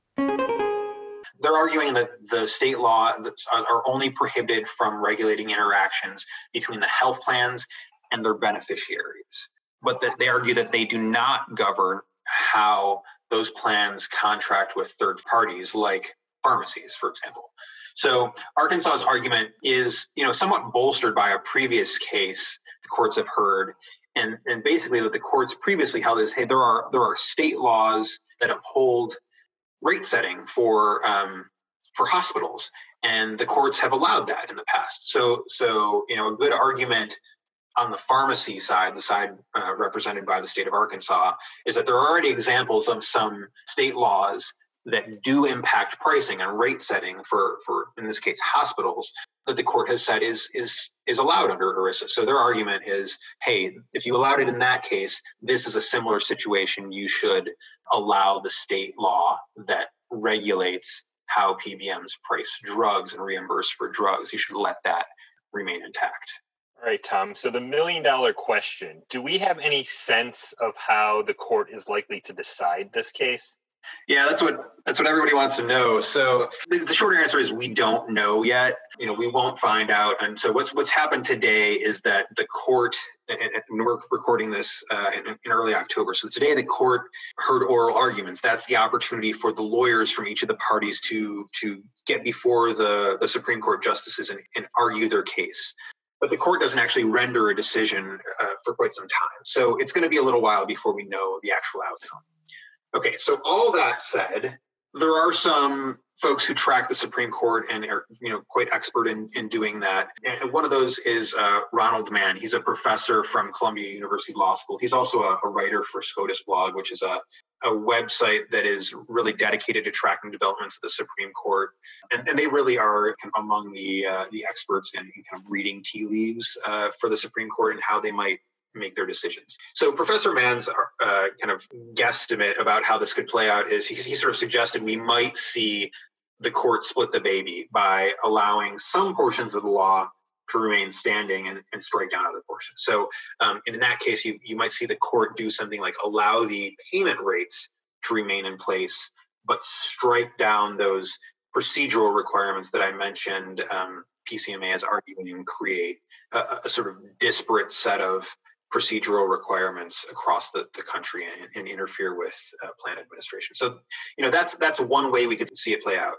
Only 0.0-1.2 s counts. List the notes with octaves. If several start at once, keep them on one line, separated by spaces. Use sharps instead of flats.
C#4
G#4
C5
A#4
G#4